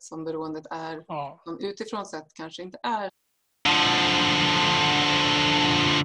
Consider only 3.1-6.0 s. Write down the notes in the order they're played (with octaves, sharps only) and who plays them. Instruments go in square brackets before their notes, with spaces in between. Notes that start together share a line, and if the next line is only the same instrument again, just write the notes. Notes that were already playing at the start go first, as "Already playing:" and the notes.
[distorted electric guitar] D3 F3